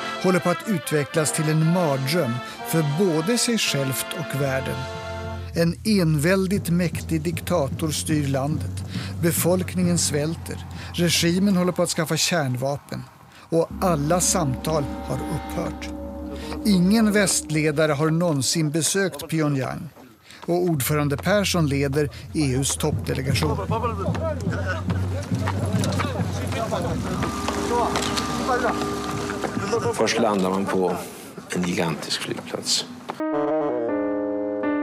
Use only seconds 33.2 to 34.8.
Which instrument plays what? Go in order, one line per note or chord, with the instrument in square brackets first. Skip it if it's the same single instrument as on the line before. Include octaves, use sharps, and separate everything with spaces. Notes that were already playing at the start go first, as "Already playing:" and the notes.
Already playing: [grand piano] D#4
[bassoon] D3
D3
D#3
D3
B2
A#2
[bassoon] G#2 [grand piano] D4
[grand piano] D4